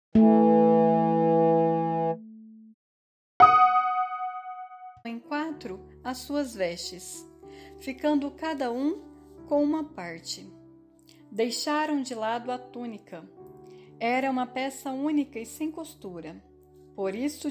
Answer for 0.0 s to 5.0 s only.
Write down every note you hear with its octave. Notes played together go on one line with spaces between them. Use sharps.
E3 A3
F#5 D#6